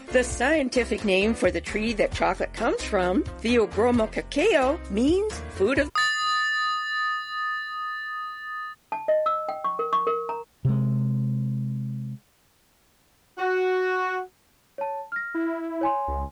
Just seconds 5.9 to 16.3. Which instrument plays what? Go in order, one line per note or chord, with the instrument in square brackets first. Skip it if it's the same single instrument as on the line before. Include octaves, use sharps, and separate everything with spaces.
[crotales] D#6 A6
[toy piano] A5
D#5
E6
G5
C#6
A#4
C#6
A#4
A#5
[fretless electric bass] C3 G#3
[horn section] F#4
[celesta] C#5 A5
F6 A#6
[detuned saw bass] E4
[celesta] C#5 G#5 C6
[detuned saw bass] C#2